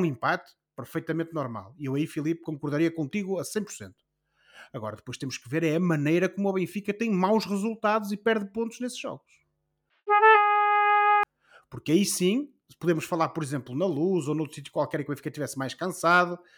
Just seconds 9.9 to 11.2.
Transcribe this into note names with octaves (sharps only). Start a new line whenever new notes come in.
G#4
A4
G#4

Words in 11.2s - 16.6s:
Porque aí sim, podemos falar, por exemplo, na Luz ou noutro sítio qualquer que o Benfica estivesse mais cansado.